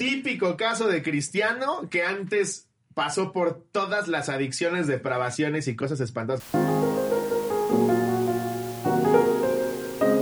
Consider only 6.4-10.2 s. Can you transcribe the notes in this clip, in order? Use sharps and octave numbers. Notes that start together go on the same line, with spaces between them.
D#3 G#3 C4 F4
G#4
A#4
C5
A#4
A#4
G#4
A#2 F#3 A#3 G#4
F4
F#4
F4
C3 D#3 F#3 A#3 F#4
G#4
A#4
C5
C#3 G#3 C4 D#5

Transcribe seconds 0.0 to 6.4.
Típico caso de cristiano que antes pasó por todas las adicciones, depravaciones y cosas espantosas